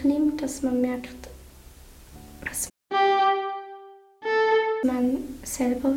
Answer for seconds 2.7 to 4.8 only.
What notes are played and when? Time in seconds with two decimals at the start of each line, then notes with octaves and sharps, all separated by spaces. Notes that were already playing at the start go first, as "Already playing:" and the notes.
2.92 G4
4.24 A4